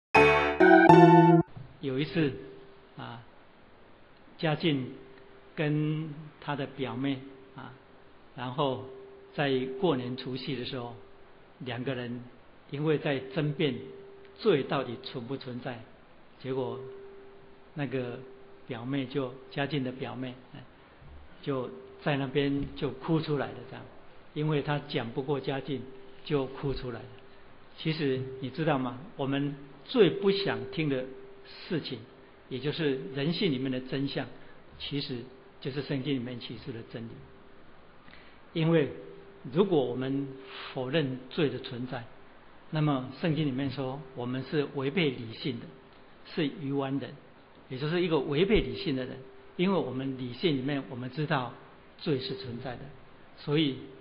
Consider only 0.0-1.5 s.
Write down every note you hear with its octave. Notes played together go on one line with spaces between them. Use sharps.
D2 A4 C#6 D#7
F#3 E4 F#5 G5
E3 F4 F#4 A5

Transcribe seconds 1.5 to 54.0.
有一次啊，嘉靖跟他的表妹啊，然后在过年除夕的时候，两个人因为在争辩罪到底存不存在，结果那个表妹就嘉靖的表妹，就在那边就哭出来了，这样，因为他讲不过嘉靖，就哭出来了。其实你知道吗？我们最不想听的事情，也就是人性里面的真相，其实就是圣经里面启示的真理。因为如果我们否认罪的存在，那么圣经里面说我们是违背理性的，是愚顽人，也就是一个违背理性的人。因为我们理性里面我们知道罪是存在的，所以